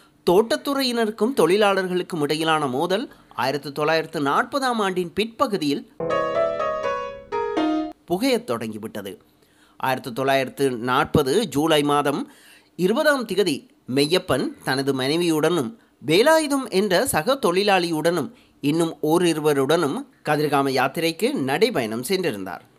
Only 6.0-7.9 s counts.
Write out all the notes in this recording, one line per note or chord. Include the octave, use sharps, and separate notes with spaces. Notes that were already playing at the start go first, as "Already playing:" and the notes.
Already playing: E2 C3 E3 G#3 C4
C#5 D#5
D5 E5
C#5 D#5
B4 C#5
G#4 A#4
D#4 F4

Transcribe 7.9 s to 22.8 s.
புகையத் தொடங்கிவிட்டது. ஆயிரத்தி தொள்ளாயிரத்து நாற்பது ஜூலை மாதம் இருபதாம் திகதி மெய்யப்பன் தனது மனைவியுடனும் வேலாயுதம் என்ற சக தொழிலாளியுடனும் இன்னும் ஓரிருவருடனும் கதிர்காம யாத்திரைக்கு நடைபயணம் சென்றிருந்தார்.